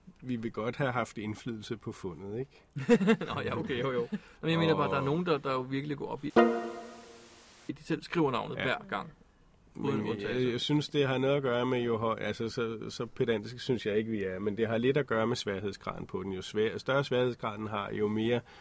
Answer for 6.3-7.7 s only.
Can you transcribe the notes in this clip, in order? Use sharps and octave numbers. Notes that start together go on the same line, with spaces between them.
A#3 F4 B4 D#5 F5